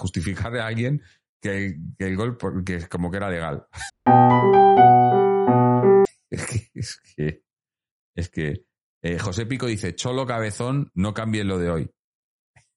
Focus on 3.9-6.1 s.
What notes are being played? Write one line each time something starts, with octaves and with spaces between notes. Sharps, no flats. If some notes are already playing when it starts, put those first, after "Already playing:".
B2 G5
B5
G3
G5
B2 F#5
G3
B2
G3